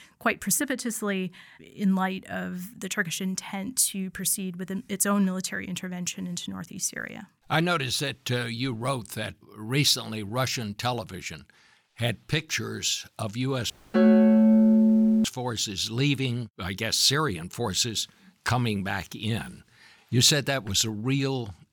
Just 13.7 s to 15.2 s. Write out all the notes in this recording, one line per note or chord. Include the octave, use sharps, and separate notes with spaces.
A3 F#4 C#5